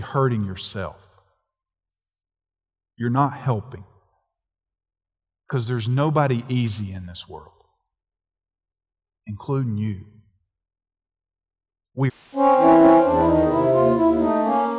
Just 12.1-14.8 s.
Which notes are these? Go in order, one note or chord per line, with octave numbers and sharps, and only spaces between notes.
C4 C#4
E3 C#4
C4 C#4
E2 D4
E4
D#3 D#4
C3 E4
D#2 F4
D#2 E4
E4
A3 D#4
A#3 C#4